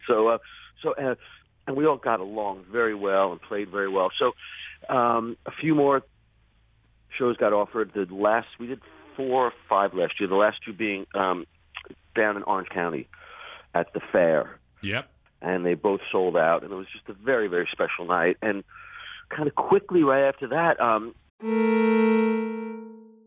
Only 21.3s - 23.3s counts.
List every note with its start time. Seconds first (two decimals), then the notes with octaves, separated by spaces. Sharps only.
21.43 A3 A#4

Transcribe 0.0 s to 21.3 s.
So, uh, so uh, and we all got along very well and played very well. So, um, a few more shows got offered. The last we did four or five last year. The last two being um, down in Orange County at the fair, Yep. and they both sold out. And it was just a very very special night. And kind of quickly right after that, um,